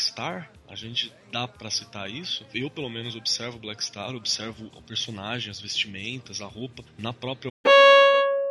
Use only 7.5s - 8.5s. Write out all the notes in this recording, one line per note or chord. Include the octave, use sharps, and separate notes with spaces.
C#5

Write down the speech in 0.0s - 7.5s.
Star, a gente dá pra citar isso. Eu pelo menos observo Black Star, observo o personagem, as vestimentas, a roupa, na própria